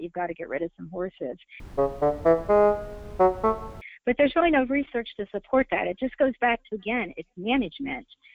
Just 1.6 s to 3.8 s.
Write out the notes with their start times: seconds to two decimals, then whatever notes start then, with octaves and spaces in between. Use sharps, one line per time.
1.78 C#3
2.02 D3
2.25 E3
2.49 G#3
3.20 F#3
3.43 A3